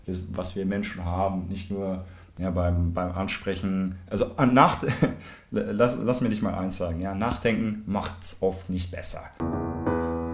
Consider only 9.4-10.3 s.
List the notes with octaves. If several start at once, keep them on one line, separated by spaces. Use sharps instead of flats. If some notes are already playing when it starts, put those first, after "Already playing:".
Already playing: F#1 E2
E2
E2 B4